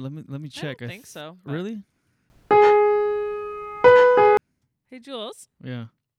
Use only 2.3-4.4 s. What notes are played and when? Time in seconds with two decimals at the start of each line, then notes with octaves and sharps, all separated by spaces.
2.51 G#4
3.84 B4
4.17 G#4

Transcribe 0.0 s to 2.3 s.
Let me let me check. I think th- so, Really?